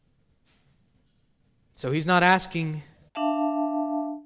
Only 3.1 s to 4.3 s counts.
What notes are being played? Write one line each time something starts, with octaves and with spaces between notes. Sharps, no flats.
D4 E5 F5 A5